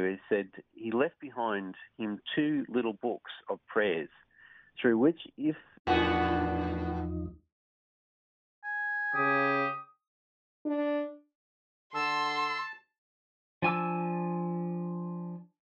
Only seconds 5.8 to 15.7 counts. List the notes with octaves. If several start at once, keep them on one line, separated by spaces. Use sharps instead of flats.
E2 A2 F3 B3 D4 D#4 F#4
G#5
C#3 G4 D#6
D4
D3 A5 C6 E6
F3 D4 G#5 D6 E6